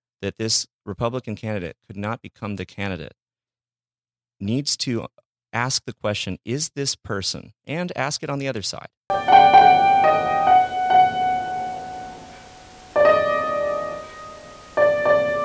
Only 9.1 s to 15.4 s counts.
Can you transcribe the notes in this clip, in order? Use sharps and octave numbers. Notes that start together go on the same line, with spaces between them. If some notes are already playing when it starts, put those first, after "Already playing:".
Already playing: D5 G5
F#5
G5
G5
F#5
D#5
F#5
F#5
D5
D#5
D5
D5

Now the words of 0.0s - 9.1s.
that this Republican candidate could not become the candidate needs to ask the question is this person and ask it on the other side